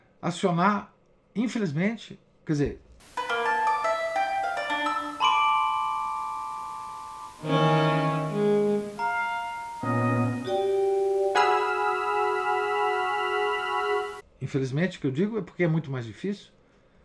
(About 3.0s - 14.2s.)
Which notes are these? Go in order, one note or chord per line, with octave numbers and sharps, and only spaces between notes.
B4
A#3
A5
D6
E5
G5
F5
D5
D4
E6
A5 B5 C6 D6 D7
D#3 E3 C#4
G#3
F5 A#5
A#2 B3 C#4 D#5
F#4 G4 D5 G5
F#4 G#4 B5 E6 F6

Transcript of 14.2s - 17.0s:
infelizmente que eu digo é porque é muito mais difícil,